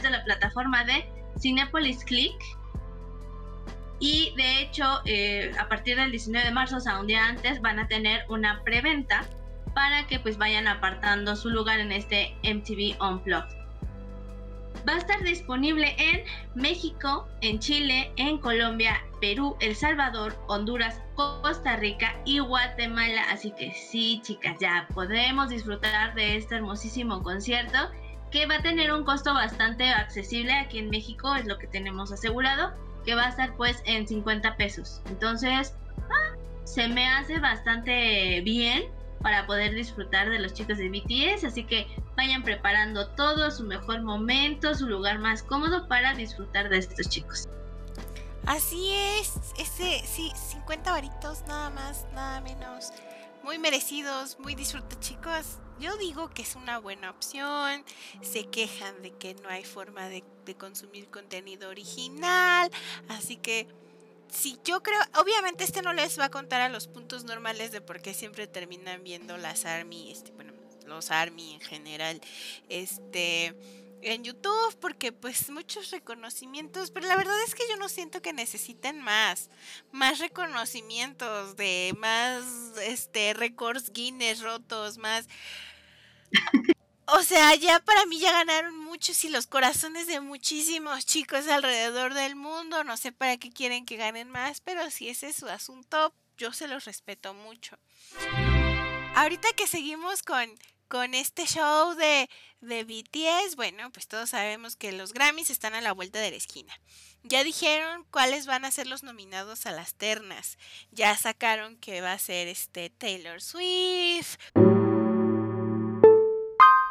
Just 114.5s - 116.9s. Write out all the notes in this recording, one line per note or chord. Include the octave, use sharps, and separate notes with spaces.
A2 F#3 G3
A4
C6 D#6 G6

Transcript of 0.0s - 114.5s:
de la plataforma de Cinepolis Click y de hecho, eh, a partir del 19 de marzo, o sea, un día antes, van a tener una preventa para que pues vayan apartando su lugar en este MTV Unplugged. Va a estar disponible en México, en Chile, en Colombia, Perú, El Salvador, Honduras, Costa Rica y Guatemala. Así que sí, chicas, ya podemos disfrutar de este hermosísimo concierto que va a tener un costo bastante accesible aquí en México, es lo que tenemos asegurado que va a estar pues en 50 pesos. Entonces, ah, se me hace bastante bien para poder disfrutar de los chicos de BTS, así que vayan preparando todo, su mejor momento, su lugar más cómodo para disfrutar de estos chicos. Así es, ese, sí, 50 varitos nada más, nada menos. Muy merecidos, muy disfruta chicos. Yo digo que es una buena opción. Se quejan de que no hay forma de, consumir contenido original. Así que sí, yo creo, obviamente este no les va a contar a los puntos normales de por qué siempre terminan viendo las Army, este, bueno, los Army en general, este, en YouTube, porque pues muchos reconocimientos, pero la verdad es que yo no siento que necesiten más, más reconocimientos de más, este, récords Guinness rotos, más... O sea, ya para mí ya ganaron muchos y los corazones de muchísimos chicos alrededor del mundo. No sé para qué quieren que ganen más, pero si ese es su asunto, yo se los respeto mucho. Ahorita que seguimos con, con este show de, de BTS, bueno, pues todos sabemos que los Grammys están a la vuelta de la esquina. Ya dijeron cuáles van a ser los nominados a las ternas. Ya sacaron que va a ser este Taylor Swift,